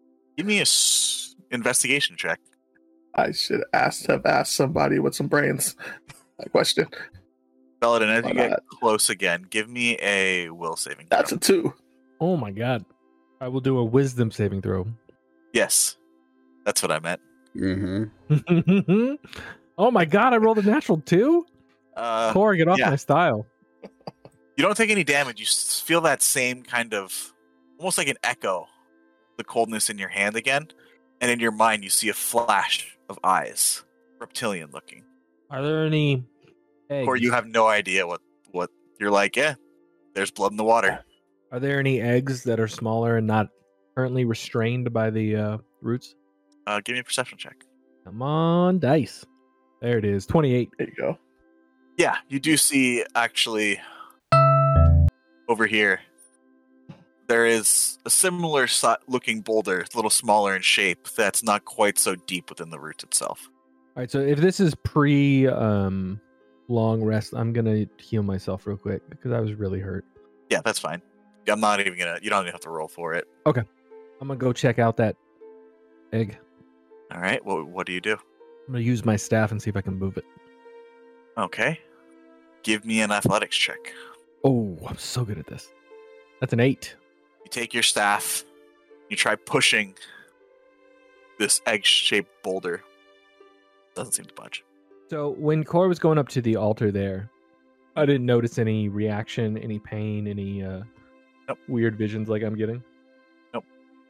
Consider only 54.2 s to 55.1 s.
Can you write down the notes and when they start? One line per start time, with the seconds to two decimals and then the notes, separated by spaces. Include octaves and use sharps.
54.32 C#3 E5 E6
54.76 E2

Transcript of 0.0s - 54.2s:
Give me a s- investigation check. I should ask have asked somebody with some brains. That question. Belladin, as Why you get close again, give me a will saving. throw. That's a two. Oh my god. I will do a wisdom saving throw. yes, that's what I meant. Mm-hmm. oh my god, I rolled a natural two? Uh, Core, get off yeah. my style. you don't take any damage. You feel that same kind of, almost like an echo, the coldness in your hand again, and in your mind you see a flash of eyes, reptilian looking. Are there any eggs? Or you have no idea what what you're like. Yeah, there's blood in the water. Are there any eggs that are smaller and not currently restrained by the uh, roots? Uh, give me a perception check. Come on, dice. There it is. 28. There you go. Yeah, you do see actually